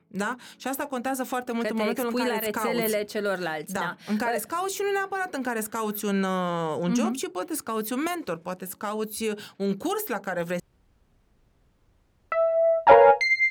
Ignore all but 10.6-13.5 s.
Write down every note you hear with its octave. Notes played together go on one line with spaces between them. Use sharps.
E5
A#4 B4 C#5 F5 G#5 A#5
C7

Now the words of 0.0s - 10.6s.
Da? Și asta contează foarte mult Că în te momentul în expui care la îți cauți. rețelele celorlalți. Da, Da. în care Uh, îți cauți și nu neapărat în care îți cauți un, uh, un Mhm. job, ci poate îți cauți un mentor, poate îți cauți un curs la care vrei